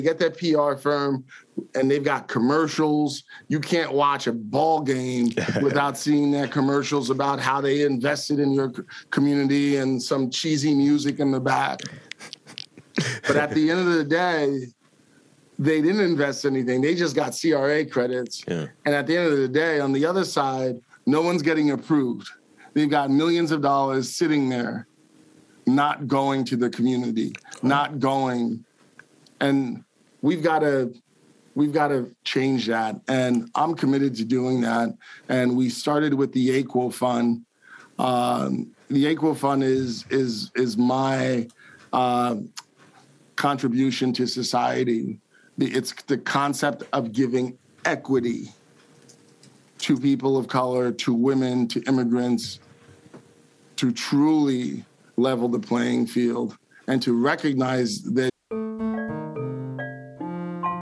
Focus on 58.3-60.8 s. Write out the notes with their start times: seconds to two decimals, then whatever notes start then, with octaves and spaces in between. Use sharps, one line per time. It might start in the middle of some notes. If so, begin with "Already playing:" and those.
58.51 A3 A4
58.79 A3
58.94 D5 F5
59.09 D#3
59.36 C3 A4
59.79 D5 F5
60.20 F3 D#4
60.63 F5 A5 C6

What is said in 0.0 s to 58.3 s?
get that PR firm and they've got commercials. You can't watch a ball game without seeing their commercials about how they invested in your community and some cheesy music in the back. But at the end of the day, they didn't invest anything. They just got CRA credits. Yeah. And at the end of the day, on the other side, no one's getting approved. They've got millions of dollars sitting there, not going to the community, not going. And we've got to we've got to change that. And I'm committed to doing that. And we started with the AQUO Fund. Um, the AQUO Fund is is is my uh, contribution to society it's the concept of giving equity to people of color, to women, to immigrants, to truly level the playing field and to recognize their